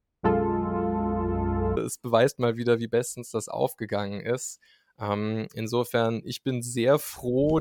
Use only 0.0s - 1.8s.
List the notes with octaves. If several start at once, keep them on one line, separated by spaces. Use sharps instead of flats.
B1 F#2 G#3 F4 A4